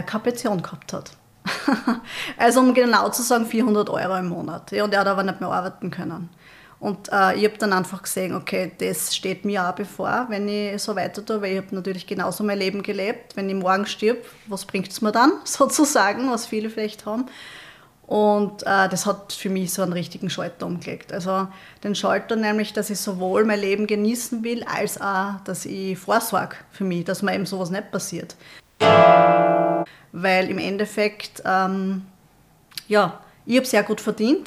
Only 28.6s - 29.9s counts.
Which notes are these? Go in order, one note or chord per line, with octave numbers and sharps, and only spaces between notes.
D3 E3 F3 D4 E4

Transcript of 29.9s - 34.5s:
Weil im Endeffekt, ähm, ja, ich habe sehr gut verdient,